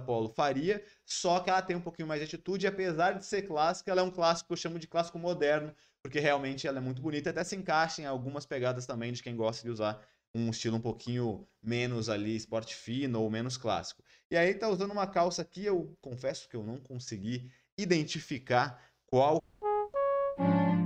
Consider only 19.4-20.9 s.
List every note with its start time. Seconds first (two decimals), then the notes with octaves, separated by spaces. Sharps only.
19.63 G#4
19.94 C#5
20.39 G#2 F3 C#4 D4